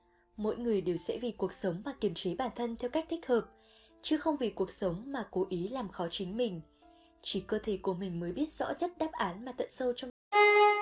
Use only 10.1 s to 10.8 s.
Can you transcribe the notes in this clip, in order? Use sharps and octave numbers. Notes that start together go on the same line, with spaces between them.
G#4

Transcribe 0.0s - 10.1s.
Mỗi người đều sẽ vì cuộc sống mà kiềm chế bản thân theo cách thích hợp, chứ không vì cuộc sống mà cố ý làm khó chính mình. Chỉ cơ thể của mình mới biết rõ nhất đáp án mà tận sâu trong